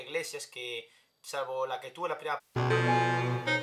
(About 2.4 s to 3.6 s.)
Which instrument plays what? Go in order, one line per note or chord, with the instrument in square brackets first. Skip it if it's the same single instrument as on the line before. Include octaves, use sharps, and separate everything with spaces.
[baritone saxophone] C#2 [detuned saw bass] B2 [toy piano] F#4 D5
[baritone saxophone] F3 [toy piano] A4 D#6
[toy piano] D5 G#5
[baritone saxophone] D#4 [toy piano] C5 C#5